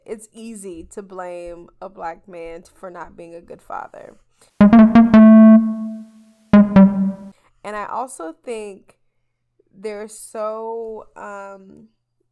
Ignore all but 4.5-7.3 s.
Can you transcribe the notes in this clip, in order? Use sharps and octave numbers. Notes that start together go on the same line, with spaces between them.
G#3
A#3
A3
A#3
A3
G#3
G3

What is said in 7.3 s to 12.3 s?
And I also think there's so um